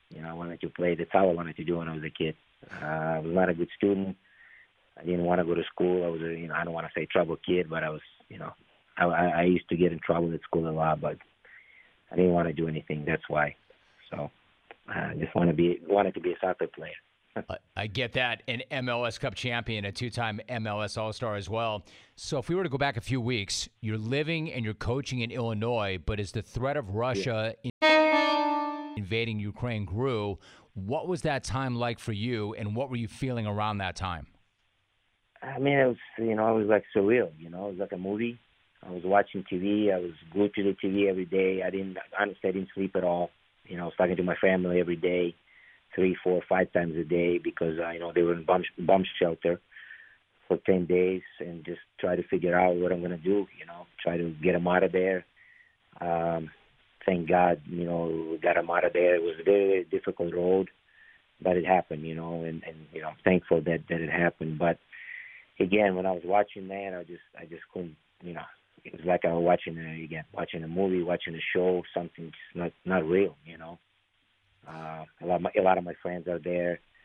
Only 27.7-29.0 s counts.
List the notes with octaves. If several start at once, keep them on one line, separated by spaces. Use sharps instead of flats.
D#4
D4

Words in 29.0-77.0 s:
invading Ukraine grew, what was that time like for you, and what were you feeling around that time? I mean, it was, you know, it was like surreal, you know, it was like a movie. I was watching TV. I was glued to the TV every day. I didn't, honestly, I didn't sleep at all. You know, I was talking to my family every day three, four, five times a day because uh, you know they were in bomb bomb shelter for ten days, and just try to figure out what I'm gonna do. You know, try to get them out of there. Um, thank God, you know, got them out of there. It was a very, very difficult road, but it happened. You know, and and you know, I'm thankful that that it happened. But again, when I was watching that, I just I just couldn't, you know. It was like I was watching a, again, watching a movie, watching a show, something not not real, you know. Uh, a lot of my, a lot of my friends are there,